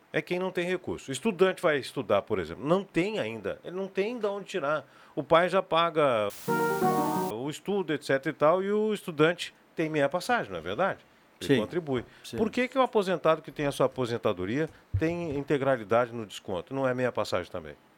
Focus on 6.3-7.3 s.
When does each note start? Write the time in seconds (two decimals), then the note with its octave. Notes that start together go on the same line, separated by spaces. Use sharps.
6.47 D#3 F#3 A#3 A#4
6.59 A#4
6.70 G4
6.82 D#3 G3 A#3 F#4
6.90 D#4
6.98 D4
7.07 D#4
7.15 F#3